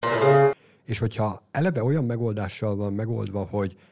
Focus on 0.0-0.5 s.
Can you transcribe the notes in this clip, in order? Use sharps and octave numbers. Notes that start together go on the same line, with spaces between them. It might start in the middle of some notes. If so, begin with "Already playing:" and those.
A#2
A2
C#3